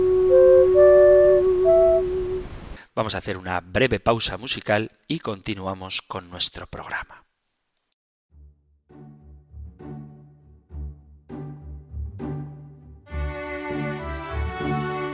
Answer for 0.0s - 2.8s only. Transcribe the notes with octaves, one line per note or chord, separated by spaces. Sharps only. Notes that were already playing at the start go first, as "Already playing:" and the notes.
Already playing: F#4
C5
D5
E5